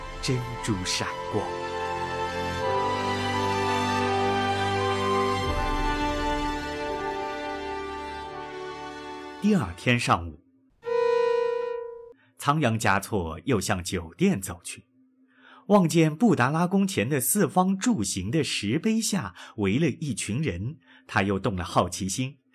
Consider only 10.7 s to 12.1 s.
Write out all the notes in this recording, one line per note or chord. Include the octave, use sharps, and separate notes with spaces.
A#4 B4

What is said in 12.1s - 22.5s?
仓央嘉措又向酒店走去，望见布达拉宫前的四方柱形的石碑下围了一群人，他又动了好奇心，